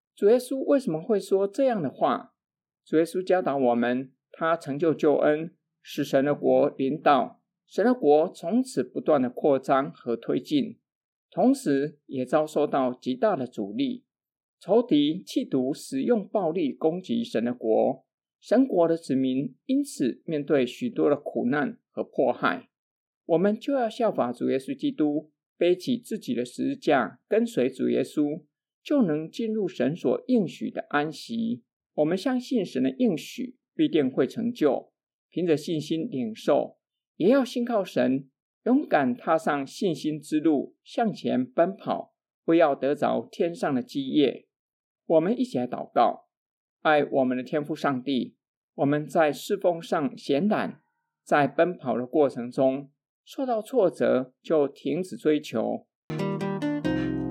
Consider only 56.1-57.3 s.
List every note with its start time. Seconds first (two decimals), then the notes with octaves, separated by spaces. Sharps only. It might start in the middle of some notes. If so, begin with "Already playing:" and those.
Already playing: D#3 A#3 F4
56.19 G3
56.41 G3
56.62 D4
56.84 C2 C3 F3 C4 D#4 F4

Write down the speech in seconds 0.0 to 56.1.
主耶稣为什么会说这样的话？主耶稣教导我们，他成就救恩，使神的国临到，神的国从此不断的扩张和推进，同时也遭受到极大的阻力。仇敌企图使用暴力攻击神的国，神国的子民因此面对许多的苦难和迫害。我们就要效法主耶稣基督，背起自己的十字架，跟随主耶稣，就能进入神所应许的安息。我们相信神的应许必定会成就，凭着信心领受，也要信靠神，勇敢踏上信心之路，向前奔跑，不要得着天上的基业。我们一起来祷告，爱我们的天父上帝。我们在侍奉上显懒，在奔跑的过程中受到挫折，就停止追求。